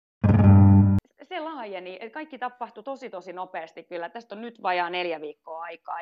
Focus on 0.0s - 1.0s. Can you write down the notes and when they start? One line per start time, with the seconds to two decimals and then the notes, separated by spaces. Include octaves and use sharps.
0.24 G#2
0.29 G2
0.34 A2
0.39 G#2
0.44 G2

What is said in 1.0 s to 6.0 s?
se laajeni. Kaikki tapahtui tosi tosi nopeasti kyllä. Tästä on nyt vajaa neljä viikkoa aikaa.